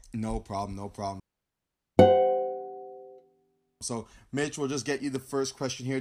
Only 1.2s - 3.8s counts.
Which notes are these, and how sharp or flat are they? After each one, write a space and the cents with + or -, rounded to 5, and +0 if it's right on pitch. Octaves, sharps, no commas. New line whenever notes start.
G4 +0 C5 -20 F#5 +0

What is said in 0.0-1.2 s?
No problem, no problem.